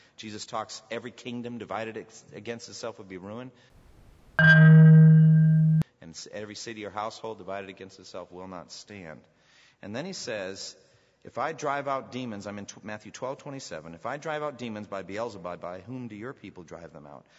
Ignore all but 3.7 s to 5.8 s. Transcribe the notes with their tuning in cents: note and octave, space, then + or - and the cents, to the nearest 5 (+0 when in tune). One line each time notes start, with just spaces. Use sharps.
D#3 +25